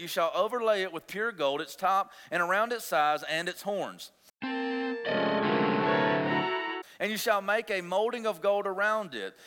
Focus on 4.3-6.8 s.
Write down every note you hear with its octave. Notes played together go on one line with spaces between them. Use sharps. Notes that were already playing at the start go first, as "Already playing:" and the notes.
A#3 C4 A5
C3 F3 G#3 A3 C#4 D5 D#5
D3 F#3 A#3 B3
E4 A#4 B4 C#5 A5
E4 F#4 A4 F#5 A#5